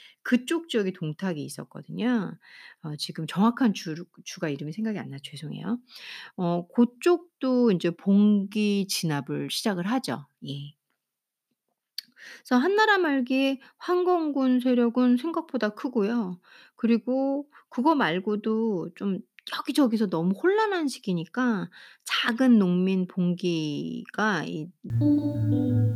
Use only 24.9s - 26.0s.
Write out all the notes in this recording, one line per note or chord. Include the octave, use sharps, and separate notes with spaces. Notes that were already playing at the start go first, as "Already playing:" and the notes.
Already playing: A#2
D4
D4
A2
B3
A2